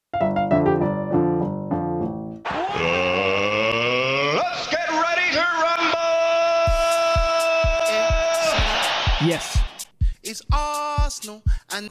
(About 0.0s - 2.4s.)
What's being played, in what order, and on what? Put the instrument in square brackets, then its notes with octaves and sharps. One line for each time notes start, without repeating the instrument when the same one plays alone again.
[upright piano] F5
G1 E5
F5
F2 D3 F3 E5
G4
G1 D5
F2 D3 F3
G1
F2 D3 F3
A1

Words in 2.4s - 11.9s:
Uh, let's get ready to rumble! Yes, It's Arsenal and